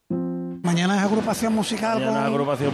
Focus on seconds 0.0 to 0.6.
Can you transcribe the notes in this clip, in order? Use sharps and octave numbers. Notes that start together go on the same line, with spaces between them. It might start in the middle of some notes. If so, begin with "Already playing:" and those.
F3 C4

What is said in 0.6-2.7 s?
mañana es agrupación musical. Con- agrupación